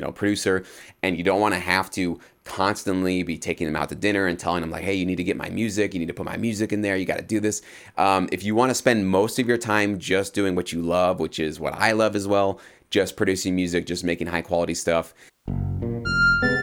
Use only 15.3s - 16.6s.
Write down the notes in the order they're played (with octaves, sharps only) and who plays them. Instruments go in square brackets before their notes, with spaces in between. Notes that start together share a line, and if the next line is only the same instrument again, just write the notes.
[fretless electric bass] F#1
A#2
[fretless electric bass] F1 [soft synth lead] F6
[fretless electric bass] C3 G#3 B3 [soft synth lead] A6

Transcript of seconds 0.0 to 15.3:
know, producer, and you don't want to have to constantly be taking them out to dinner and telling them like hey you need to get my music you need to put my music in there you got to do this um, if you want to spend most of your time just doing what you love which is what i love as well just producing music just making high quality stuff